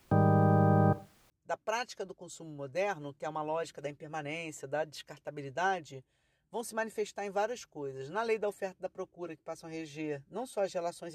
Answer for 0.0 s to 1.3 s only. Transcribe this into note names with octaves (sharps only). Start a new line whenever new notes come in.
G#2 D#3 G3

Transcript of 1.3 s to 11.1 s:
da prática do consumo moderno, que é uma lógica da impermanência, da descartabilidade, vão se manifestar em várias coisas. Na lei da oferta e da procura, que passam a reger não só as relações